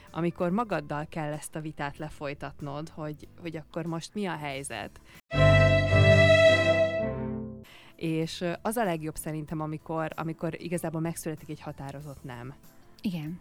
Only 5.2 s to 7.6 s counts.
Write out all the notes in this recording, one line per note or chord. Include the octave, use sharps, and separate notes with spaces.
G1 G2 D3 C4 E5
A1 G2 D3 G3 E5
G2 E3 C4
C2 C3 A3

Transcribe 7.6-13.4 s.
És az a legjobb szerintem, amikor, amikor igazából megszületik egy határozott nem. Igen.